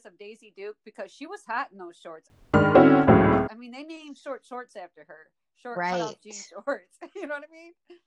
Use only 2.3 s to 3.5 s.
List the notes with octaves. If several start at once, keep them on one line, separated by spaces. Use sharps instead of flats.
G#2 D#3 G#3 D4 B5 F6
D3 G3 C4 C#4 E4 F#4
G#1 C#2 A2 E3 F#3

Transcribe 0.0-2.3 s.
of Daisy Duke because she was hot in those shorts.